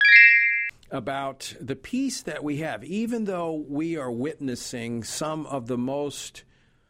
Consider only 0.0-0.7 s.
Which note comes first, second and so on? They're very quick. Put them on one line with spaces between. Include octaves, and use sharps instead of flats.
G#6 D7 A#6 C7 E7